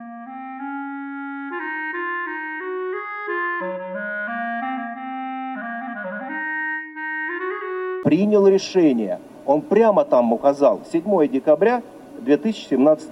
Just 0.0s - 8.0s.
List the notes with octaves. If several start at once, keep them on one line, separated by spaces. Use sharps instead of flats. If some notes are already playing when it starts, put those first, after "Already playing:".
Already playing: A#3
C4
C#4
F4
D#4
F4
D#4
F#4
G#4
F4
F#3
F#3
G#3
A#3
C4
A#3
C4
G#3
A#3
C4
A#3
G#3
F#3
G#3
C4
D#4
D#4
F4
F#4
G#4
F#4